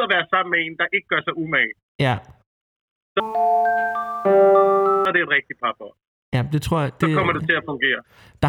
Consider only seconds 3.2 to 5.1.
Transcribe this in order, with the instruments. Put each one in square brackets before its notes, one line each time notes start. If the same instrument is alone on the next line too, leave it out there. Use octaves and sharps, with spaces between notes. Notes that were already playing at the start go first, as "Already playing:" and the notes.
Already playing: [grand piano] A3 [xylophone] A5
[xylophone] F5
G6
D6
[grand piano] G3 [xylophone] D5
[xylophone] D6
E6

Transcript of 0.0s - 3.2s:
at være sammen med en, der ikke gør sig umage, Ja. så